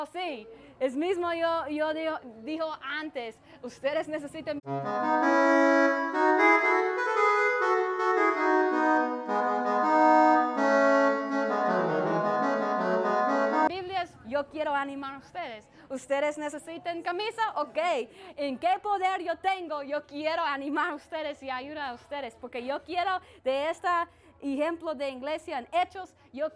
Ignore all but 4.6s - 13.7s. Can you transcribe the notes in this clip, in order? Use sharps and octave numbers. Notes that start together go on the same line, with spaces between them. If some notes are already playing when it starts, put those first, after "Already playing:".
C#3
G#3 B3
B3 D#4
C#4 E4
D#4 F#4
E4 G#4
F#4 A4
B4
A4
G#4 B4
F#4 A4
F#4 A4
E4 G#4
D#4 F#4
B3 D#4
G#3 B3
G#3 B3
G#3 B3
B3 D#4
A3 C#4
A3 C#4
G#3 B3
G#3
F#3 A3
E3
D#3 F#3
E3 G#3
G#3 B3
A3 C#4
G#3 B3
F#3 A3
G#3 B3
A3 C#4
B3 D#4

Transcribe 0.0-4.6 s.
sí. Es mismo yo, yo digo, dijo antes, ustedes necesitan